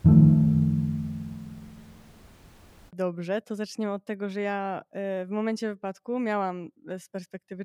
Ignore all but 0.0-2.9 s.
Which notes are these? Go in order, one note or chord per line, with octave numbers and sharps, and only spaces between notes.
F#2 D#3 F3 A3